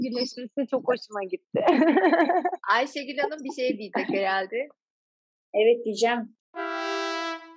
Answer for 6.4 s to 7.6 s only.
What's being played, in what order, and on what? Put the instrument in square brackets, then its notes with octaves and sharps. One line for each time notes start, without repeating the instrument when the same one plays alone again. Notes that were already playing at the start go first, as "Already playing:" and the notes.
[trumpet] E4 [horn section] G4 F5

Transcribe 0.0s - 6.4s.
birleşmesi çok hoşuma gitti. Ayşegül Hanım bir şey diyecek herhalde. Evet diyeceğim.